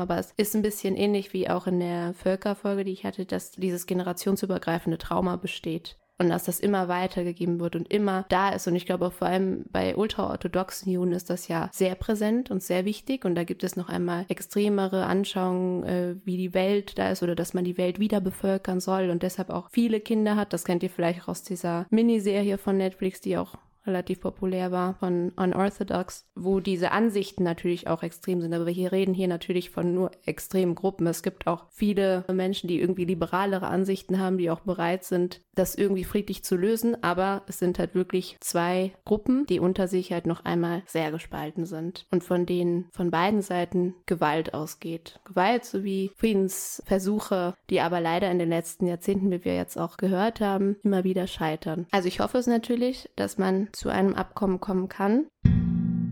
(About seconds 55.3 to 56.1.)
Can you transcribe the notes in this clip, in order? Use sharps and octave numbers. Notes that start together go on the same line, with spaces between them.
B2 F3 G3 A#3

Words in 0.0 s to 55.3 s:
Aber es ist ein bisschen ähnlich wie auch in der Völkerfolge, die ich hatte, dass dieses generationsübergreifende Trauma besteht und dass das immer weitergegeben wird und immer da ist. Und ich glaube, vor allem bei ultraorthodoxen Juden ist das ja sehr präsent und sehr wichtig. Und da gibt es noch einmal extremere Anschauungen, äh, wie die Welt da ist oder dass man die Welt wieder bevölkern soll und deshalb auch viele Kinder hat. Das kennt ihr vielleicht auch aus dieser Miniserie von Netflix, die auch relativ populär war von Unorthodox, wo diese Ansichten natürlich auch extrem sind. Aber wir reden hier natürlich von nur extremen Gruppen. Es gibt auch viele Menschen, die irgendwie liberalere Ansichten haben, die auch bereit sind, das irgendwie friedlich zu lösen. Aber es sind halt wirklich zwei Gruppen, die unter sich halt noch einmal sehr gespalten sind und von denen von beiden Seiten Gewalt ausgeht. Gewalt sowie Friedensversuche, die aber leider in den letzten Jahrzehnten, wie wir jetzt auch gehört haben, immer wieder scheitern. Also ich hoffe es natürlich, dass man zu einem Abkommen kommen kann.